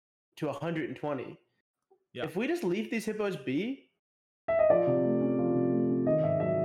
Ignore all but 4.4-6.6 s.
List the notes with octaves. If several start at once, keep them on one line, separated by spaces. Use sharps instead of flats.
E5
D#5
F3 D5
C3
A3
C#4
F3
C3
A3
C#4
D#3 D#5
G#2 E5
F#3 E5